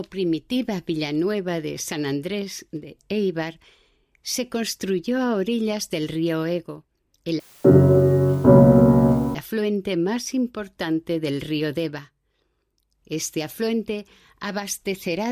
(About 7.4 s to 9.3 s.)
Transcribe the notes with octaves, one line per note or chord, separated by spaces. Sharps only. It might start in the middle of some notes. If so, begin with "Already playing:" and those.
F#2 C#3 F#3 C#4
C#2 B2 F#3 A#3 C#4